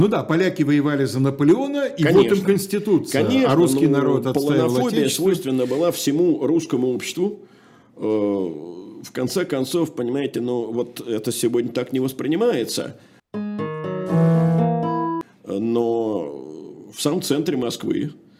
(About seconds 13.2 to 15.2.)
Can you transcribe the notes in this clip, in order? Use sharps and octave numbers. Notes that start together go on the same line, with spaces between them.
G#3
D#3
F#3
D#3 E3
A#3
A#3
E4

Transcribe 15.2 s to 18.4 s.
э, но в самом центре Москвы